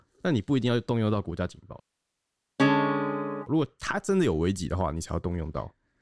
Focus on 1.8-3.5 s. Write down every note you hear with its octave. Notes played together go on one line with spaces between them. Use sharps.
D3 G#3 C#4